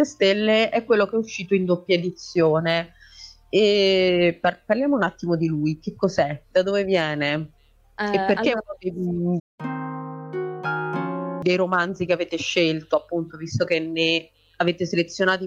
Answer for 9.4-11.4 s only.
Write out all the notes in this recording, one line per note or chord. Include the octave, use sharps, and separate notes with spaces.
D#3 C4
F#4
D#3 G#5 F6
F3 C#4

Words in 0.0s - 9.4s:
stelle è quello che è uscito in doppia edizione. E par- parliamo un attimo di lui, che cos'è, da dove viene? E eh, perché allora... uno dei,